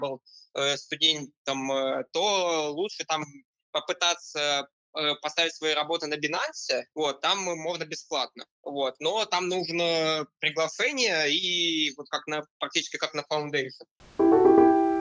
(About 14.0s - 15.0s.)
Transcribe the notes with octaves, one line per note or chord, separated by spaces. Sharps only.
E4 G4
F#4 A4
E4 G4
E4 G4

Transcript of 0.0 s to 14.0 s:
был студентом, то лучше там попытаться Э, поставить свои работы на Binance, вот, там можно бесплатно, вот, но там нужно приглашение и вот как на, практически как на Foundation